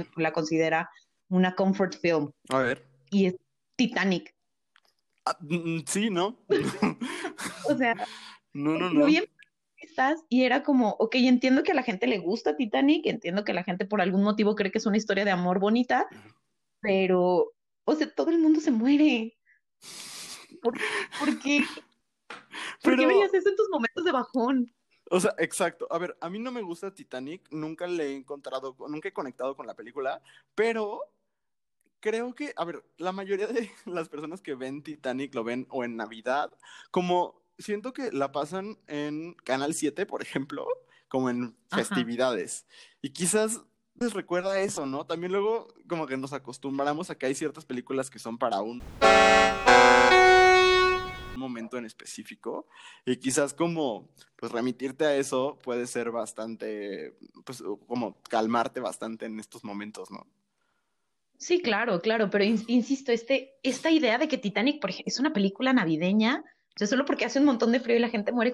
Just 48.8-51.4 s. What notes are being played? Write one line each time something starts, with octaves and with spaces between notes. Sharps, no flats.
G3 A3 C#4
B2 B3 C4
F#4